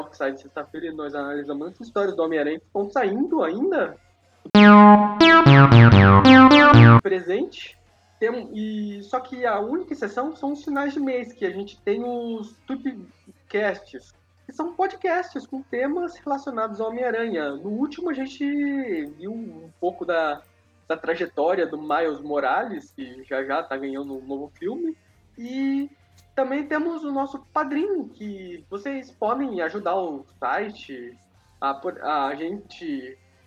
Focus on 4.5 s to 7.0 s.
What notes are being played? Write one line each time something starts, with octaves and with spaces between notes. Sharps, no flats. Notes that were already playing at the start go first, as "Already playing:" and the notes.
G#3
E4
C#3
A#2
G2
C4
D4
A#2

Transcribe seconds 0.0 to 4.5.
o que sai de sexta-feira e nós analisamos as histórias do Homem-Aranha que estão saindo ainda do